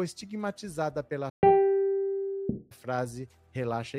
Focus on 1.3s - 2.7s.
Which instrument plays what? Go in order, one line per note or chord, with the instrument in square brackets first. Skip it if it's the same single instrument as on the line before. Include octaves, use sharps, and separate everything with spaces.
[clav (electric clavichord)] G4